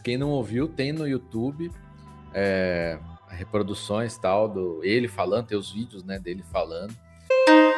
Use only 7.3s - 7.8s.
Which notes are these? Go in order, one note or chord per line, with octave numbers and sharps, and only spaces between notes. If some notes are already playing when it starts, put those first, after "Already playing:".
Already playing: C5
D#4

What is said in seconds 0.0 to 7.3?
quem não ouviu, tem no YouTube é, reproduções tal, do ele falando, tem os vídeos né, dele falando.